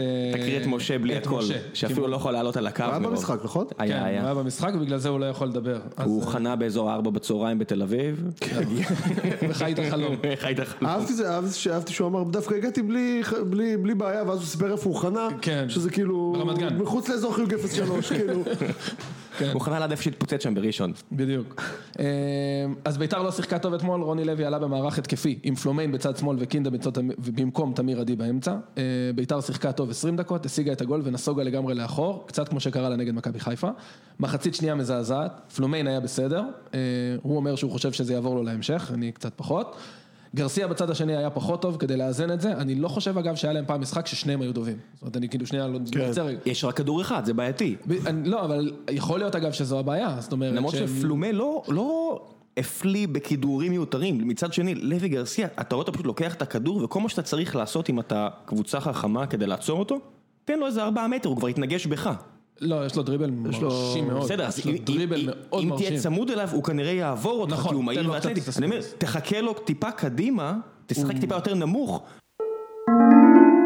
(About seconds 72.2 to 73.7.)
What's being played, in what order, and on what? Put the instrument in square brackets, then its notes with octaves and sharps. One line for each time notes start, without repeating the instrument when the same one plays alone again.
[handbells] A4
A#3
C#4
D4
E4
F4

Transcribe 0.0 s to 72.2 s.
אה, תקריא את משה בלי את הכל. שאפילו לא יכול לעלות על הקו. הוא היה. במשחק, נכון? כן, היה, הוא היה. היה במשחק ובגלל זה הוא לא יכול לדבר. הוא אה, חנה באזור 4 בצהריים בתל אביב. וחי את החלום. חי את החלום. אהבתי זה, אהבתי שהוא אמר, דווקא הגעתי בלי בעיה, ואז הוא סיפר איפה הוא חנה, כן. שזה כאילו, ברמת גן. מחוץ לאזור חיוג 03, כאילו, הוא חנה ליד איפה שהתפוצץ שם בראשון. בדיוק. אה, אז ביתר לא שיחקה טוב אתמול, רוני לוי עלה במערך התקפי עם פלומיין בצד שמאל וקינדה בצד, במקום תמיר עדי באמצע. אה, ביתר שיחקה טוב 20 דקות, השיגה את הגול ונסוגה לגמרי לאחור, קצת כמו שקרה לה נגד מכבי חיפה. מחצית שנייה מזעזעת, פלומיין היה בסדר, אה, הוא אומר שהוא חושב שזה יעבור לו להמשך, אני קצת פחות. גרסיה בצד השני היה פחות טוב כדי לאזן את זה, אני לא חושב אגב שהיה להם פעם משחק ששניהם היו טובים. זאת אומרת, אני כאילו שנייה לא... רוצה רגע. יש רק כדור אחד, זה בעייתי. ב- אני- לא, אבל יכול להיות אגב שזו הבעיה, זאת אומרת... למרות שהם- שפלומה לא, לא הפליא בכידורים מיותרים, מצד שני, לוי גרסיה, אתה רואה אותו פשוט לוקח את הכדור, וכל מה שאתה צריך לעשות אם אתה קבוצה חכמה כדי לעצור אותו, תן לו איזה ארבעה מטר, הוא כבר יתנגש בך. לא, יש לו דריבל לו- מרשים מאוד. בסדר, אז יש לו אם-. תהיה צמוד אליו, הוא כנראה יעבור אותך, נכון, כי הוא מהיר ואתלטי. את אני אומר. תחכה לו טיפה קדימה, תשחק טיפה יותר נמוך,